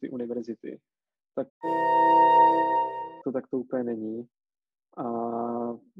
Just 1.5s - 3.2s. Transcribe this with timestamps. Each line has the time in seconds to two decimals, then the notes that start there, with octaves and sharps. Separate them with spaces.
1.64 C2 E3 A#5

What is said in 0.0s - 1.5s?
ty univerzity, tak